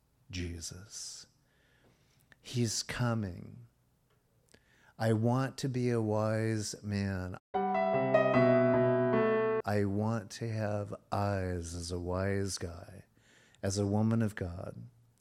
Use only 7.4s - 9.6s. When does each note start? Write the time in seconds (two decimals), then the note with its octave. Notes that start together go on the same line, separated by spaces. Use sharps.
7.54 G3 F#5
7.74 E5
7.93 C3 E5
8.14 D#5
8.34 B2 E5
8.73 B2
9.13 A3